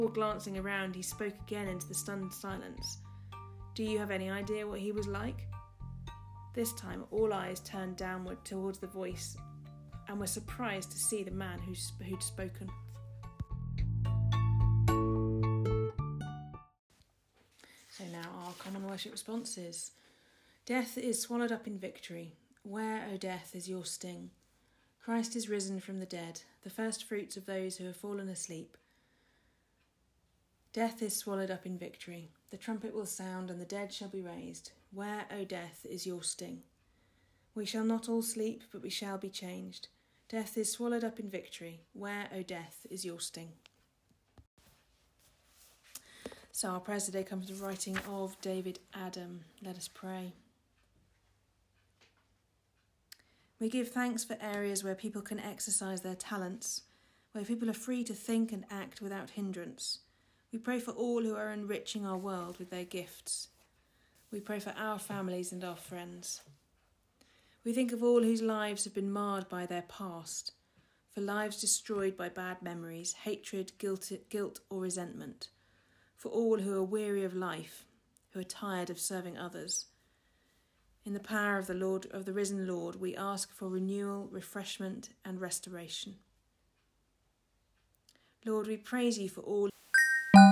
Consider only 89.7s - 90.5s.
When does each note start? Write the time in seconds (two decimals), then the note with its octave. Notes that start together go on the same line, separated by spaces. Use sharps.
89.94 G6 A#6
90.34 G3 G5 F#6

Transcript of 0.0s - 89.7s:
were glancing around, he spoke again into the stunned silence. Do you have any idea what he was like? This time, all eyes turned downward towards the voice and were surprised to see the man who'd spoken. So now our common worship responses. Death is swallowed up in victory. Where, O death, is your sting? Christ is risen from the dead, the first fruits of those who have fallen asleep. Death is swallowed up in victory. The trumpet will sound, and the dead shall be raised. Where, O death, is your sting? We shall not all sleep, but we shall be changed. Death is swallowed up in victory. Where, O death, is your sting? So our prayer today comes from the writing of David Adam. Let us pray. We give thanks for areas where people can exercise their talents, where people are free to think and act without hindrance we pray for all who are enriching our world with their gifts. We pray for our families and our friends. We think of all whose lives have been marred by their past, for lives destroyed by bad memories, hatred, guilt, guilt or resentment, for all who are weary of life, who are tired of serving others. In the power of the Lord of the risen Lord, we ask for renewal, refreshment, and restoration. Lord, we praise you for all